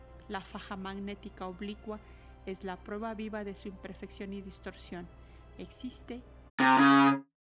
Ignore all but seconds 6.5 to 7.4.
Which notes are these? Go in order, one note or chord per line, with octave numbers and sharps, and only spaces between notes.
C3
C#3